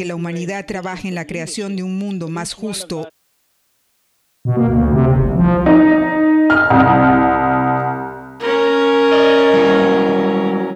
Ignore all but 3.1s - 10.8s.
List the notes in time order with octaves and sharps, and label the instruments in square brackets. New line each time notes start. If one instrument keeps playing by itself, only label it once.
[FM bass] B2
A#3
D2
C3
F#1
C2
F3
[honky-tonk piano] D#4
F6
C2
[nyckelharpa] C#4 A#4
[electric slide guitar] D5 D#5
F#3 G3 E4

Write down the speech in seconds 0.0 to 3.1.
la humanidad trabaje en la creación de un mundo más justo,